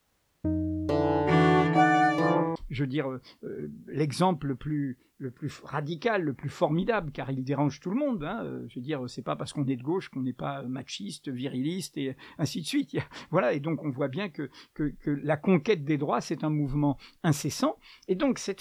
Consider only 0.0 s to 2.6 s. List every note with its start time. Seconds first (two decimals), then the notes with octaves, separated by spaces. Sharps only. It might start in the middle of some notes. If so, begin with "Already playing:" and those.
0.44 F2 D#4
0.89 D3 E3
1.26 E3 D4 F#4
1.76 D#4 D5 F#5
2.18 D3 E3 F3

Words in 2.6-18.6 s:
je veux dire, euh, l'exemple le plus, le plus radical, le plus formidable, car il dérange tout le monde. Hein. Euh, je veux dire, c'est pas parce qu'on est de gauche qu'on n'est pas machiste, viriliste et ainsi de suite. Voilà, et donc on voit bien que, que, que la conquête des droits, c'est un mouvement incessant. Et donc cette